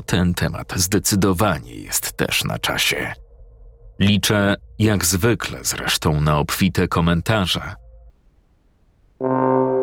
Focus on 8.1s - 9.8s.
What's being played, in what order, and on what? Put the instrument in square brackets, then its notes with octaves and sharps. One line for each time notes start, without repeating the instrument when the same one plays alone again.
[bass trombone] C3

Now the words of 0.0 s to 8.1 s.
ten temat zdecydowanie jest też na czasie. Liczę, jak zwykle zresztą, na obfite komentarze